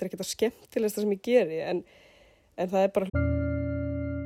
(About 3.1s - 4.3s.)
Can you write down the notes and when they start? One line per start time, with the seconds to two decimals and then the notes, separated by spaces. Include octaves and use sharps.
3.13 E2 A#2 C#4 D5 F6 C7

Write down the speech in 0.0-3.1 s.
er ekkit að skemmtilegsta sem ég geri en, en það er bara